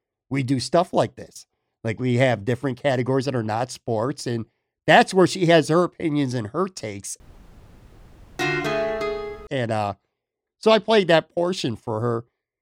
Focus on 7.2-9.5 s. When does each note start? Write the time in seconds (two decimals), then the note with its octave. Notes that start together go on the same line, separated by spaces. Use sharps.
8.39 D3 F4 F#4
8.64 A3 G#4
9.01 G#4